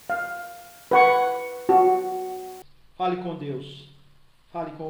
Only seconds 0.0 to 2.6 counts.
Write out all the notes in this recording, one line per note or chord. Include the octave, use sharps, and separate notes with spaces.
F5
B4 F#5 C#6
F#4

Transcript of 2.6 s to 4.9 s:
Fale com Deus. Fale com